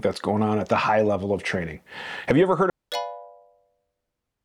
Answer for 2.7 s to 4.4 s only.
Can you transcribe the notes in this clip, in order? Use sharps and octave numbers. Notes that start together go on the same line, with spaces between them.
B4 D5 F5 G#5 B5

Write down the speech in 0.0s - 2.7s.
that's going on at the high level of training. Have you ever heard